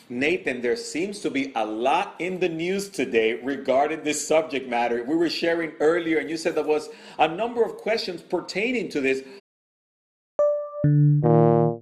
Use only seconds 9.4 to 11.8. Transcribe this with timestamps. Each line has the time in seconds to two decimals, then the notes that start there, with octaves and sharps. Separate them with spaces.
10.39 D5
10.84 D3
11.24 A#2 D#3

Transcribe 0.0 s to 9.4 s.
Nathan, there seems to be a lot in the news today regarding this subject matter. We were sharing earlier, and you said there was a number of questions pertaining to this.